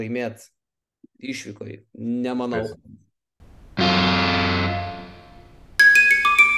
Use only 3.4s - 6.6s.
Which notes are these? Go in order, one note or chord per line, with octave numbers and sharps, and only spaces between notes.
F#2 F4
G#6
D#7
C#7
D6
D7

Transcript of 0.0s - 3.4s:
laimėt išvykoj, nemanau.